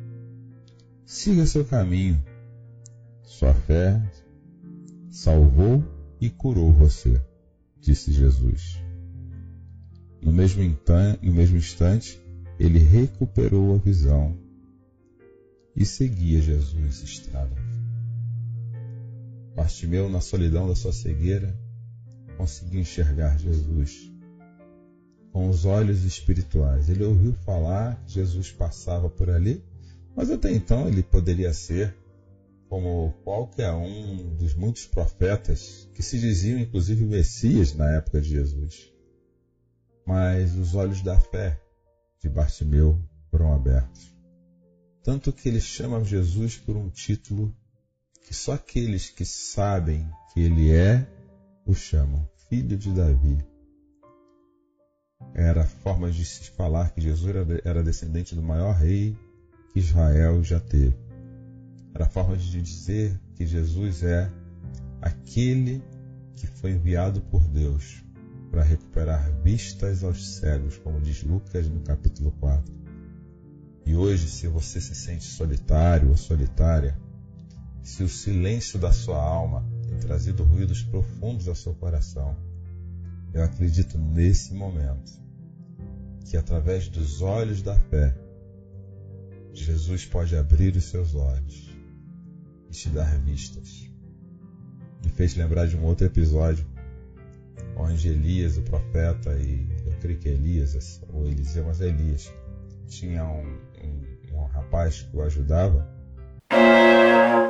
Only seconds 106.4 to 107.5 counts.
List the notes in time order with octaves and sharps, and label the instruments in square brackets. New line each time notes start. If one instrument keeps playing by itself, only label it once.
[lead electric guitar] A#2 [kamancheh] C5 E5 [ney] C#5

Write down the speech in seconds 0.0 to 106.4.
Siga seu caminho. Sua fé salvou e curou você, disse Jesus. No mesmo, no mesmo instante, ele recuperou a visão e seguia Jesus estrada. Bartimeu, na solidão da sua cegueira, conseguiu enxergar Jesus com os olhos espirituais. Ele ouviu falar Jesus passava por ali, mas até então ele poderia ser como qualquer um dos muitos profetas que se diziam inclusive Messias na época de Jesus mas os olhos da fé de Bartimeu foram abertos. Tanto que ele chama Jesus por um título que só aqueles que sabem que ele é o chamam, Filho de Davi. Era forma de se falar que Jesus era descendente do maior rei que Israel já teve. Era forma de dizer que Jesus é aquele que foi enviado por Deus para recuperar vistas aos cegos, como diz Lucas no capítulo 4. E hoje, se você se sente solitário ou solitária, se o silêncio da sua alma tem trazido ruídos profundos ao seu coração, eu acredito nesse momento que através dos olhos da fé, Jesus pode abrir os seus olhos e te dar vistas. Me fez lembrar de um outro episódio onde Elias, o profeta, e eu creio que Elias, ou Eliseu, mas Elias, tinha um, um, um rapaz que o ajudava